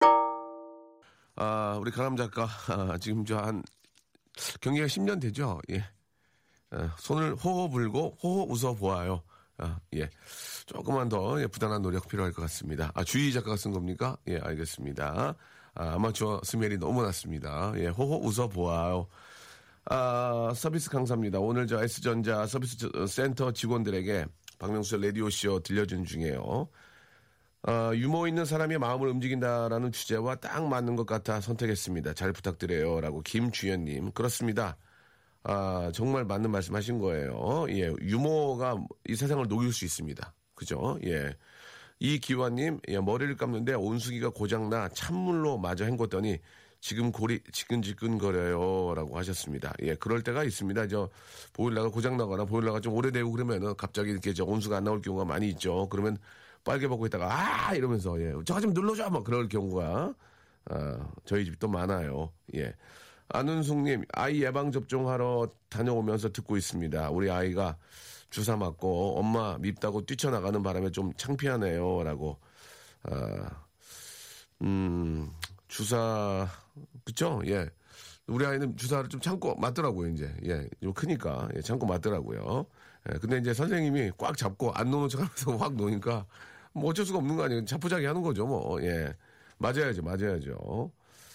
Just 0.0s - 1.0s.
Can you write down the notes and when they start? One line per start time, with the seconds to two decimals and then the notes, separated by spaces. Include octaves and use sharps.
0.01 E4 A#4 D5 G5 A#5 D6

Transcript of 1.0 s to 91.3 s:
아, 우리 강남 작가, 아, 지금 저 한, 경기가 10년 되죠? 예. 아, 손을 호호 불고 호호 웃어 보아요. 아, 예. 조금만 더 예, 부단한 노력 필요할 것 같습니다. 아, 주희 작가가 쓴 겁니까? 예, 알겠습니다. 아, 아마추어 스멜이 너무 났습니다. 예, 호호 웃어 보아요. 아, 서비스 강사입니다. 오늘 저 S전자 서비스 저- 센터 직원들에게 박명수의 라디오쇼 들려준 중에요. 아, 유머 있는 사람이 마음을 움직인다라는 주제와 딱 맞는 것 같아 선택했습니다. 잘 부탁드려요. 라고 김주연님. 그렇습니다. 아, 정말 맞는 말씀 하신 거예요. 예, 유머가 이 세상을 녹일 수 있습니다. 그죠? 예. 이기환님, 예, 머리를 감는데 온수기가 고장나 찬물로 마저 헹궜더니 지금 골이 지끈지끈거려요. 라고 하셨습니다. 예, 그럴 때가 있습니다. 저, 보일러가 고장 나거나 보일러가 좀 오래되고 그러면은 갑자기 이렇게 저 온수가 안 나올 경우가 많이 있죠. 그러면 빨개 벗고 있다가 아! 이러면서 예, 저거 좀 눌러줘! 막 그럴 경우가 아, 저희 집도 많아요. 예. 안은숙님, 아이 예방접종하러 다녀오면서 듣고 있습니다. 우리 아이가 주사 맞고 엄마 밉다고 뛰쳐나가는 바람에 좀 창피하네요. 라고, 아, 음, 주사, 그쵸? 예. 우리 아이는 주사를 좀 참고 맞더라고요, 이제. 예. 좀 크니까. 예, 참고 맞더라고요. 예. 근데 이제 선생님이 꽉 잡고 안 노는 척 하면서 확 노니까 뭐 어쩔 수가 없는 거 아니에요. 자포자기 하는 거죠, 뭐. 예. 맞아야죠, 맞아야죠.